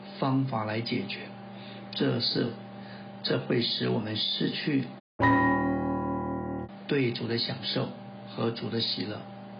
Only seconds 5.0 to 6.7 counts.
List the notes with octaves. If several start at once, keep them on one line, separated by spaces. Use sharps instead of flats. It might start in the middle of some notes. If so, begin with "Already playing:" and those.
D#1 C#4 B5 A#6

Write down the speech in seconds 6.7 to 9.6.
对主的享受和主的喜乐。